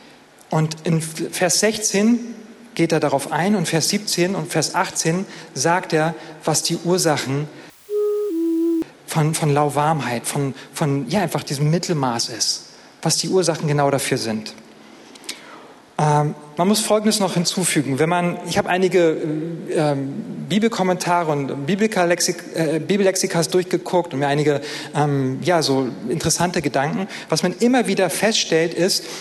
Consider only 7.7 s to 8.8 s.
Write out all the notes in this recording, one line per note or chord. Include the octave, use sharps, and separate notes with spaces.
G#4
E4